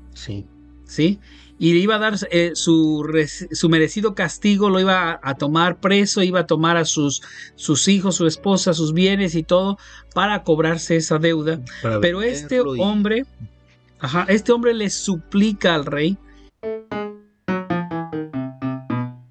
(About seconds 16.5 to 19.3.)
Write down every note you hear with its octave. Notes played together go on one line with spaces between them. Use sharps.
A3
G#3
F#3
F3
E3
D#3
C3
C3
B2